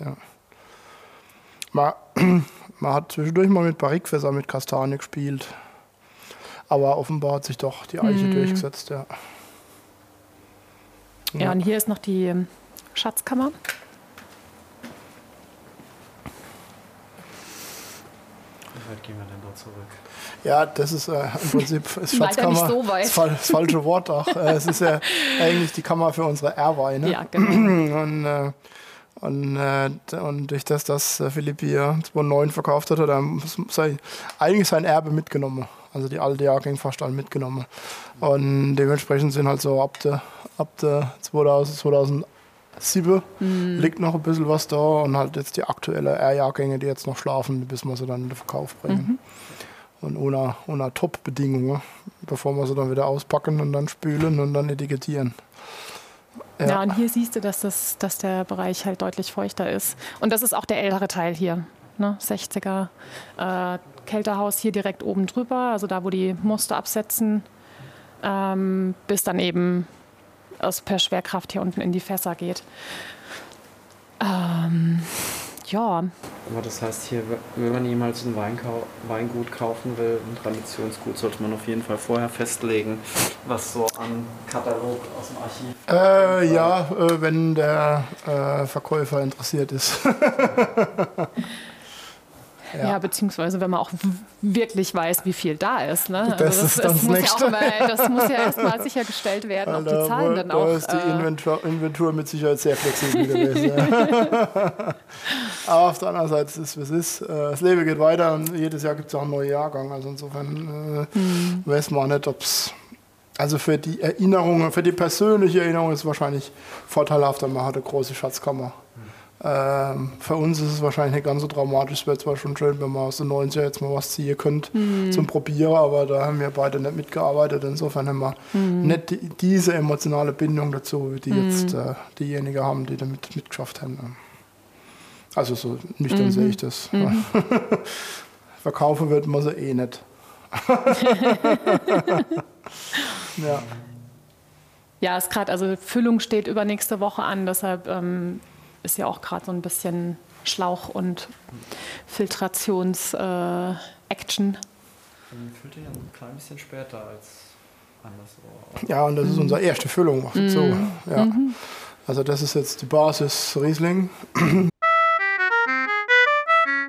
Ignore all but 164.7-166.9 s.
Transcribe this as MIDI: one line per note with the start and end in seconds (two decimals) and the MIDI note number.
164.83 165.18 76
165.19 165.38 67
165.38 165.50 66
165.50 165.63 70
165.67 165.82 60
165.87 166.01 68
166.09 166.26 71
166.26 166.40 74
166.48 166.62 76
166.66 166.82 61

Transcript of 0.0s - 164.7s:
Ja. Man, man hat zwischendurch mal mit Barrikfässer mit Kastanie gespielt. Aber offenbar hat sich doch die Eiche mm. durchgesetzt, ja. ja. Ja, und hier ist noch die ähm, Schatzkammer. Weit gehen wir denn da zurück? Ja, das ist äh, im Prinzip ist Schatzkammer so das, das, falsche Wort auch. Äh, es ist ja eigentlich die Kammer für unsere Erweine. Ja, genau. Und, äh, und, äh, und durch das, dass äh, Philipp hier 2009 verkauft hat, hat er sei, eigentlich sein Erbe mitgenommen. Also die alte Jahrgänge fast alle mitgenommen. Und dementsprechend sind halt so ab der, ab der 2000, 2007 mhm. liegt noch ein bisschen was da und halt jetzt die aktuelle R-Jahrgänge, die jetzt noch schlafen, bis wir sie dann in den Verkauf bringen. Mhm und ohne, ohne Top-Bedingungen, bevor wir sie dann wieder auspacken und dann spülen und dann etikettieren. Ja. ja, und hier siehst du, dass, das, dass der Bereich halt deutlich feuchter ist. Und das ist auch der ältere Teil hier. Ne? 60er äh, Kältehaus hier direkt oben drüber, also da, wo die Muster absetzen, ähm, bis dann eben es per Schwerkraft hier unten in die Fässer geht. Ähm, ja. Aber das heißt hier, wenn man jemals ein Weinkau Weingut kaufen will, ein Traditionsgut, sollte man auf jeden Fall vorher festlegen, was so an Katalog aus dem Archiv. Äh, ja, äh, wenn der äh, Verkäufer interessiert ist. Ja. ja. beziehungsweise wenn man auch wirklich weiß, wie viel da ist. Ne? Das, also das, ist das, muss ja mal, das muss ja erstmal sichergestellt werden, ob die Zahlen dann auch. Da ist die äh, Inventur, Inventur, mit Sicherheit sehr flexibel gewesen. Aber auf der anderen Seite ist es, wie es ist. Äh, das Leben geht weiter und jedes Jahr gibt es auch einen neuen Jahrgang. Also insofern äh, hm. weiß man nicht, ob es also für die Erinnerungen, für die persönliche Erinnerung ist es wahrscheinlich vorteilhafter, man hat eine große Schatzkammer. Ähm, für uns ist es wahrscheinlich nicht ganz so dramatisch. Es wäre zwar schon schön, wenn man aus den 90er jetzt mal was ziehen könnte mhm. zum Probieren, aber da haben wir beide nicht mitgearbeitet. Insofern haben wir mhm. nicht die, diese emotionale Bindung dazu, die mhm. jetzt äh, diejenigen haben, die damit mitgeschafft haben. Also so nüchtern mhm. sehe ich das. Mhm. Verkaufen wird man sie eh nicht. ja. Ja, ist gerade, also Füllung steht übernächste Woche an, deshalb ähm, ist ja auch gerade so ein bisschen Schlauch- und Filtrations-Action. Äh, füllt ihr ja ein klein bisschen später als anderswo. Ja, und das ist unsere erste Füllung, macht mm. so. Ja. Mhm. Also das ist jetzt die Basis Riesling.